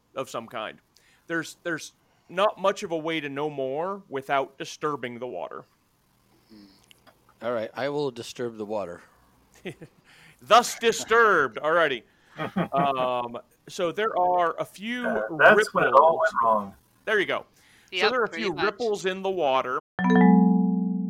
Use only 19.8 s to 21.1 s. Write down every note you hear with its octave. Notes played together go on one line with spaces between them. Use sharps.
F#3
B3
A4
F#3
G#3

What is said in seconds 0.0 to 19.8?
of some kind. There's there's not much of a way to know more without disturbing the water. All right, I will disturb the water. Thus disturbed. Alrighty. Um, so there are a few Uh, that's when it all ripples. went wrong. There you go. so there are a few much. ripples in the water.